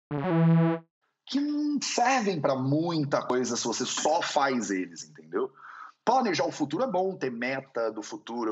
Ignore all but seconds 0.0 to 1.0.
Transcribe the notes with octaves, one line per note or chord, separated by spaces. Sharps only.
D3
C#3
F#3
E3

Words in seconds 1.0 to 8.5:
que não servem para muita coisa se você só faz eles, entendeu? Planejar o futuro é bom, ter meta do futuro.